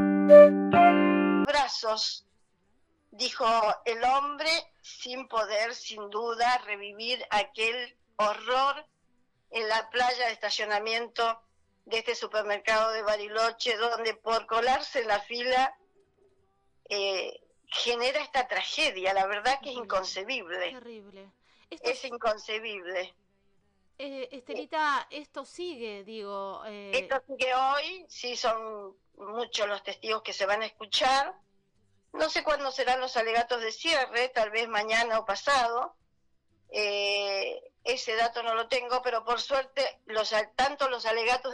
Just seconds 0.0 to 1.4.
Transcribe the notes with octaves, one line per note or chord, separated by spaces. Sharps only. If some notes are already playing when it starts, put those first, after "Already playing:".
Already playing: G3 D4 G4
D5
G3 D4 F4 C5 F5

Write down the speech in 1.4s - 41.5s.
brazos. Dijo el hombre sin poder, sin duda, revivir aquel horror en la playa de estacionamiento de este supermercado de Bariloche, donde por colarse en la fila eh, genera esta tragedia. La verdad que es inconcebible. Terrible. Es inconcebible. Eh, Estelita, esto sigue, digo. Eh... Esto sigue hoy, sí, son muchos los testigos que se van a escuchar. No sé cuándo serán los alegatos de cierre, tal vez mañana o pasado. Eh, ese dato no lo tengo, pero por suerte los, tanto los alegatos